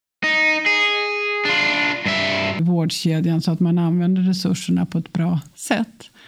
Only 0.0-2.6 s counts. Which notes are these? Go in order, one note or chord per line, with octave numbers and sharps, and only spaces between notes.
D#4
G#4
D4 F4
G2 E5